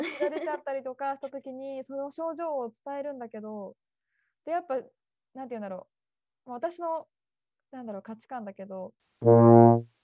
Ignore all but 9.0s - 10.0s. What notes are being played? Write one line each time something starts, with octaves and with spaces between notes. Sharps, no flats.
A#2